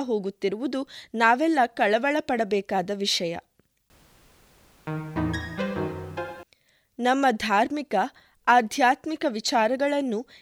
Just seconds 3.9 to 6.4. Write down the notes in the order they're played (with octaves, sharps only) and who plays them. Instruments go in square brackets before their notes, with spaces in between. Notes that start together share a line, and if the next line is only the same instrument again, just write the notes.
[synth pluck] D#3
E2 A2 E3 B3 D#4
G#6 A#6
G3 B4 C5
F#2 D#3 F#3
F4 C5 G#5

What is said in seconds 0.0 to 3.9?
ಹೋಗುತ್ತಿರುವುದು ನಾವೆಲ್ಲ ಕಳವಳ ಪಡಬೇಕಾದ ವಿಷಯ.